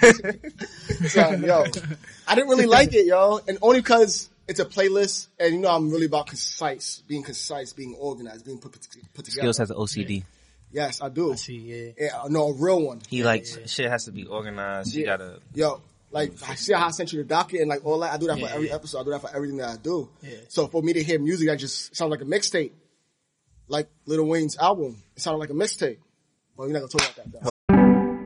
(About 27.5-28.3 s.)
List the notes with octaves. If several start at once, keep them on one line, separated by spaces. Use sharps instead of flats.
G3 B3 C#4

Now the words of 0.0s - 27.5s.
So, yo, I didn't really like it, yo, and only because it's a playlist, and you know I'm really about concise, being concise, being organized, being put, put together. Skills has an OCD. Yes, I do. I see, yeah. Yeah, no, a real one. He likes, shit has to be organized. You Yeah. gotta, Yo, like I see how I sent you the docket and like all that. I do that Yeah, for every yeah. episode. I do that for everything that I do. Yeah. So for me to hear music that just sounds like a mixtape, like Lil Wayne's album, it sounded like a mixtape. Well, you're not gonna talk about that. Though.